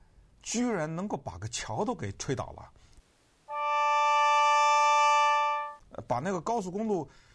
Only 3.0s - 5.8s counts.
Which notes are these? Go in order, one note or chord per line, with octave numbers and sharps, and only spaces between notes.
D5 A5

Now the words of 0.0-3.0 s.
居然能够把个桥都给吹倒了，